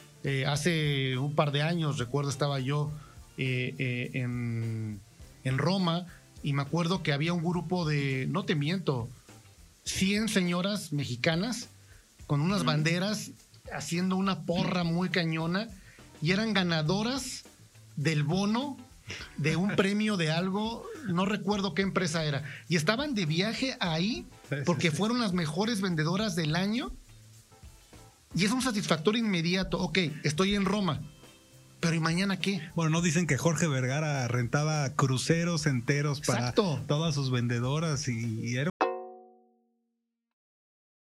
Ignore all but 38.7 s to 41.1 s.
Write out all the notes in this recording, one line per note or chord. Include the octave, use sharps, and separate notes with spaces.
A#3 F#4 C5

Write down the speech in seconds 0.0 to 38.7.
Eh, hace un par de años, recuerdo, estaba yo eh, eh, en, en Roma y me acuerdo que había un grupo de, no te miento, 100 señoras mexicanas con unas banderas haciendo una porra muy cañona y eran ganadoras del bono de un premio de algo, no recuerdo qué empresa era, y estaban de viaje ahí porque fueron las mejores vendedoras del año. Y es un satisfactorio inmediato. Ok, estoy en Roma. Pero ¿y mañana qué? Bueno, no dicen que Jorge Vergara rentaba cruceros enteros para todas sus vendedoras y, era